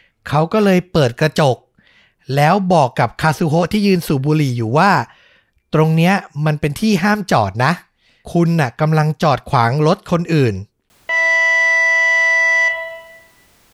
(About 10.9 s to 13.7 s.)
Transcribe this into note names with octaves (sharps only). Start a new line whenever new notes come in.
E5 B5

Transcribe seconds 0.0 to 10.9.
เขาก็เลยเปิดกระจกแล้วบอกกับคาซูโฮะที่ยืนสูบบุหรี่อยู่ว่าตรงเนี้ยมันเป็นที่ห้ามจอดนะคุณน่ะกำลังจอดขวางรถคนอื่น